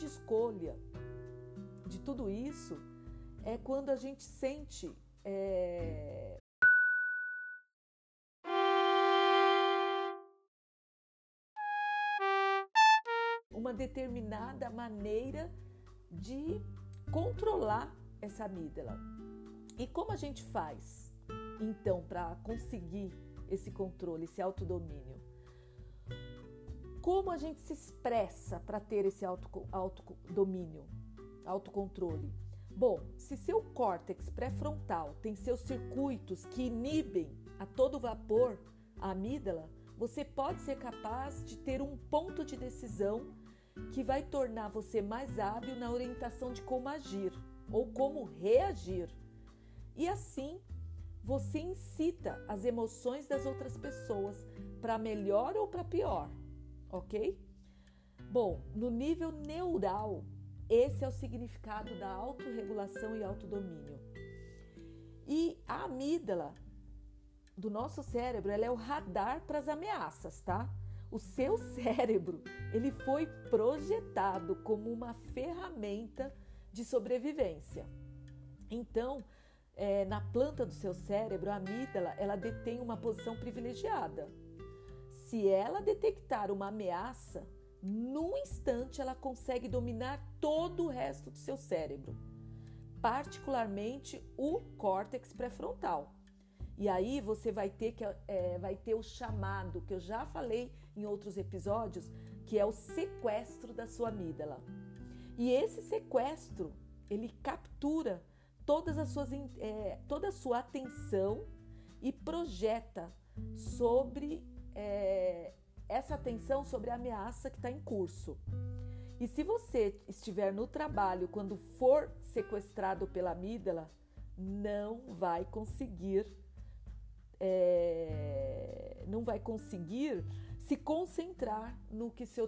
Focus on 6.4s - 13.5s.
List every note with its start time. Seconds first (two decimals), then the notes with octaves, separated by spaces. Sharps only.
6.62 F#6
8.46 F4 G4
11.59 G#5
12.20 G4
12.76 A5
13.07 A#4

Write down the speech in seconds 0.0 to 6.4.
de escolha de tudo isso é quando a gente sente é,